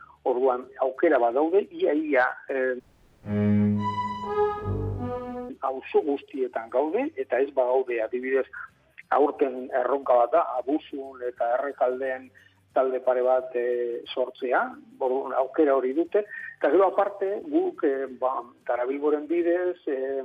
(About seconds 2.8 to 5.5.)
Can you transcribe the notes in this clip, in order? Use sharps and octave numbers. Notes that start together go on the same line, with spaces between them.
G#2
B5
G#4
G1
B3